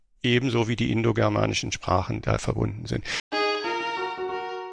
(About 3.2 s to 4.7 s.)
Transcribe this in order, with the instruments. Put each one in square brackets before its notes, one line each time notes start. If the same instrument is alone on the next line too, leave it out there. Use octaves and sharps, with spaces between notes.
[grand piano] D#4 [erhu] G#4
[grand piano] F4 [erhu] A#4
[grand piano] F4
F#4
F#4
[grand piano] F#4 [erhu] A#4